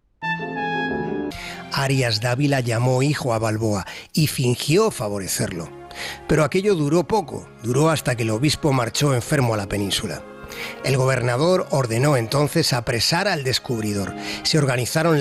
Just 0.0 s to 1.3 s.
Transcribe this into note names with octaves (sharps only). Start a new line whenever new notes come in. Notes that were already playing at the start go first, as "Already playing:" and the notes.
E3 A5
A3 C4 F4 G#4
E3 G#5
A3 C4 F4 G#4
D2
D3 G3